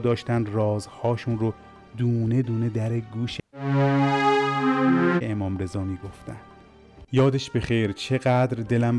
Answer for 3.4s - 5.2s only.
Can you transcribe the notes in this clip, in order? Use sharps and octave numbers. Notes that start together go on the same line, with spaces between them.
C#3
G#4
C4
F3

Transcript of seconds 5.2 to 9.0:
امام رضا می گفتن یادش به خیر چقدر دلم